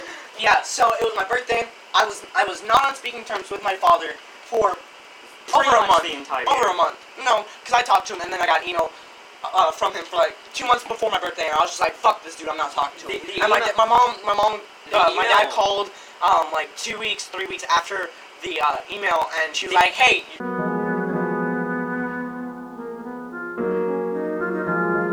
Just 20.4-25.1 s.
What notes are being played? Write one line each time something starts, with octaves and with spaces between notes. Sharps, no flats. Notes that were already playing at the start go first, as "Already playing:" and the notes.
Already playing: F#3 A#3 B3
F3 G#3
F#3
C#4
F3 G#3 B3
B3
A#3
A#3
B3
F4
F#3 A#3 D#4
C#4
D#4
F#3 F4
D#4
F3 G#3 F4
F3 G#3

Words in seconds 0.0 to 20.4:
yeah. So it was my birthday. I was, I was not on speaking terms with my father for over Pretty a month. the entire Over year. a month. No, because I talked to him and then I got email uh, from him for like two months before my birthday, and I was just like, "Fuck this dude, I'm not talking to him." The- the and my, da- my mom, my mom, uh, my dad called um, like two weeks, three weeks after the uh, email, and she was like, "Hey,